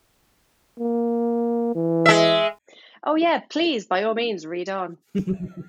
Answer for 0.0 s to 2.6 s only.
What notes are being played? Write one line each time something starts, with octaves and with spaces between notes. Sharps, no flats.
A#3
E3
G#3 E5